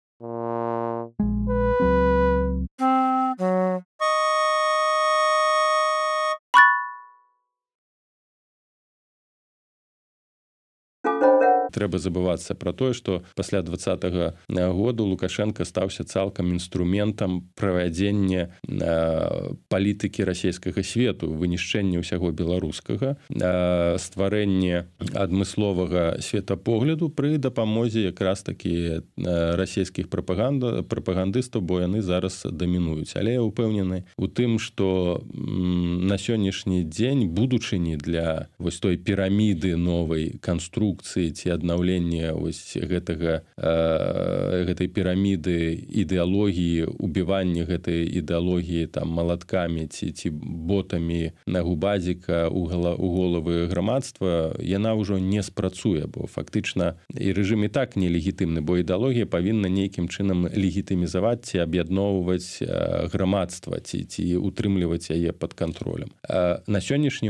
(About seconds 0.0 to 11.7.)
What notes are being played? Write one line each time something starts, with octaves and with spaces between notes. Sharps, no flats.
A#2
A#1 G#3
B4
C#2 F#3 C4
C4
F#3
D#5 C#6
B5 C#6 F#6 A6
C#4 F4 A4 F5 G#5 D6
D4 C5 C#5 D#5 G5 B5
A#4 C#5 E5 F#5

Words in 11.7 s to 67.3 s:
трэба забывацца пра тое што пасля двадцатого году лукашенко стаўся цалкам інструментам правядзення палітыкі расійскага свету вынішчэння ўсяго беларускага стварэнне адмысловага светапогляду пры дапамозе якраз такі расійскіх прапаганда прапагандыстаў бо яны зараз дамінуюць але я упэўнены у тым что на сённяшні дзень будучыні для вось той піраміды новай канструкцыі ці аднаўлення вось гэтага э, гэтай піраміды ідэалогіі убівання гэтай ідэалогіі там малаткамі ці ці ботамі на губазіка у гала у головы грамадства яна ўжо не спрацуе бо фактычна і рэжым і так нелегітымны бо ідэалогія павінна нейкім чынам легітымізаваць ці аб'ядноўваць грамадства ці ці утрымліваць яе под контролем на сённяшні